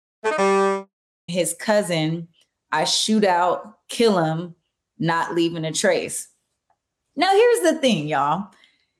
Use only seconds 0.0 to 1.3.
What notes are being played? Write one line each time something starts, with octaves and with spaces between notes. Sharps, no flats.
A3
D#4
G3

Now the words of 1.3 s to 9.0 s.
his cousin. I shoot out, kill him, not leaving a trace. Now, here's the thing, y'all.